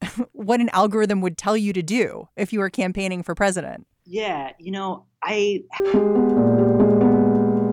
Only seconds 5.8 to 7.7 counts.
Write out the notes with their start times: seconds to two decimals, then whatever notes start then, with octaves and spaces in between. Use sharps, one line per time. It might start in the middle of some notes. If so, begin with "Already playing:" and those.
Already playing: G4
5.94 G#3
6.15 B3
6.37 A#2
6.58 G4
6.80 G#3
7.01 B3